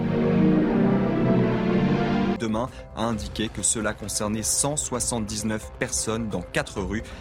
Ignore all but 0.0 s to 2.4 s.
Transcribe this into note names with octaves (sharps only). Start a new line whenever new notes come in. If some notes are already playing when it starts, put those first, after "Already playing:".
Already playing: G#2 D#3 F#3 A#3
D#4
C3 E3 G3 A#3 D4
E4
B2 F#3 A3
F4
G2 D3 G3 A#3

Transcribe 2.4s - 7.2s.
demain, a indiqué que cela concernait 179 personnes dans quatre rues.